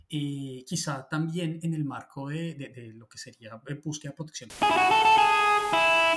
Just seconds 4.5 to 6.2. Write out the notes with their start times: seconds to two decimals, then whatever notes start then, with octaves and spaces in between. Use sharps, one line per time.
4.63 G#4
4.71 E4
4.77 F#4
4.91 A4
5.05 A4
5.18 G#4
5.73 E4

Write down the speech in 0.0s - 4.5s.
eh, quizá también en el marco de, de, lo que sería eh, búsqueda de protección